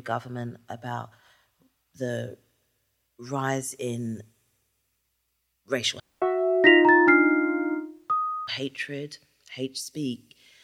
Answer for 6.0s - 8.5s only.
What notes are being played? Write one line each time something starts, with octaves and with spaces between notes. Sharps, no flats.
F#4 E5
D#4 F4 A#6 B6 F7
A#5 A6
D4 F6 C7
D#6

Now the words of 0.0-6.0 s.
government about the rise in racial